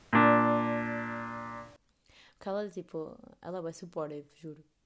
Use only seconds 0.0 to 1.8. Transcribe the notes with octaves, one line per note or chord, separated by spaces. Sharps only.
A#2 D4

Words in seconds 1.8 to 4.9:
Porque ela, tipo, ela vai supportive, juro.